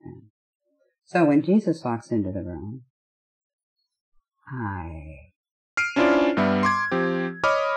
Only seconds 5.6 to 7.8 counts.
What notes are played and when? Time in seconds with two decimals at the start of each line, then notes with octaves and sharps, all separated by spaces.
5.77 F6 C7 D7 D#7
5.96 C#4 D4 E4 F4 C5 D5
6.37 G2 G3 B3 E5
6.63 C6 D6 G#6
6.91 F3 C4 G4
7.44 C#5 D#5 B5 D6 D#6 F6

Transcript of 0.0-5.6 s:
And so when Jesus walks into the room, I,